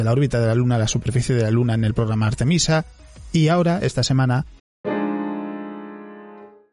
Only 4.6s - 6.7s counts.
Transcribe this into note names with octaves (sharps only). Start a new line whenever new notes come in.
F3 G#3 A3 D4 D#4 G#4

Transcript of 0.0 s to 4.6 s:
la órbita de la Luna a la superficie de la Luna en el programa Artemisa y ahora, esta semana,